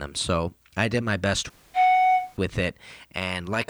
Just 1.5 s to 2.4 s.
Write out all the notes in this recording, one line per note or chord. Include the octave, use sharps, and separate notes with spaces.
F#5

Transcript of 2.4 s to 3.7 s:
with it, and like